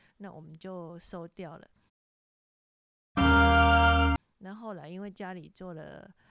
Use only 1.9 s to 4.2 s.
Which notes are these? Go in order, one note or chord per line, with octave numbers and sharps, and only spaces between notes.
D#2 G3 A#3 C#4 F5 D6 F6 G6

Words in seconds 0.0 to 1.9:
那我们就收掉了。